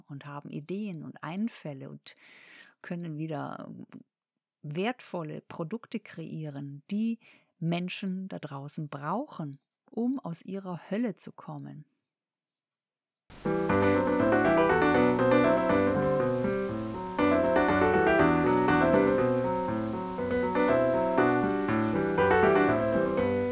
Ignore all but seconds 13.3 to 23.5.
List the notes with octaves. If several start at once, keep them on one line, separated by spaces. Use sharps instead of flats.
E3 G3
G2 B3 D4
B3 D4
F#3 C4
B3 D4
A2 C4 E4
D4 F#4
E3 G3 E4 G4
G4 B4
E2 F#4 A4
D4 F#4
B2 F#3 B3 D4
B2 C4
B3 D4
F#3 C4 E4
C4 E4
G2 B3 D4
C4
D3 G3
C4
B2
G3
A2
F#3
F#2 B3 D4
C4 E4
F#3 C4 E4
D4 F#4
F#2 D4 F#4
F#4 A4
E3 G3 F#4 A4
E4 G4
E2 D4 F#4
B2 F#3
E2 D4 F#4
C4 E4
C3 G3 B3 D4
C4
B2 C4
F#3
A2
F#3
F#2 B3
B3
F#3
B3 D4
B2 C4 E4
F#3
B2 D4 F#4
G3
A2
E3 G3
F#2 G4 B4
F#4 A4
E3 G3 E4 G4
D4 F#4
A2 C4 E4
C4 E4
E3 G3 C4
C4
G2 B3